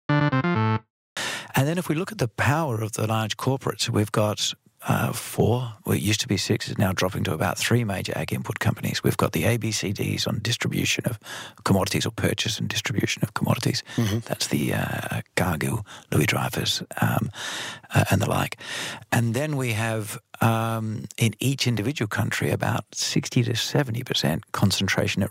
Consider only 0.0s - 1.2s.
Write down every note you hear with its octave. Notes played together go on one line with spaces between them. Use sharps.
D3
D3
C3
F3
A2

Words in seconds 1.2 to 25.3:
And then if we look at the power of the large corporates, we've got uh, four, well, it used to be six, it's now dropping to about three major ag input companies. We've got the ABCDs on distribution of commodities or purchase and distribution of commodities. Mm-hmm. That's the uh, Cargill, Louis Dreyfus, um, uh, and the like. And then we have um, in each individual country about 60 to 70% concentration at